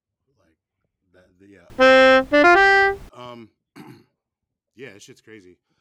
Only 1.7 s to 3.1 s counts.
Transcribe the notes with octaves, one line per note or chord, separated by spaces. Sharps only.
C4
D4
F4
G4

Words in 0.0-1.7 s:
Like that, the, yeah.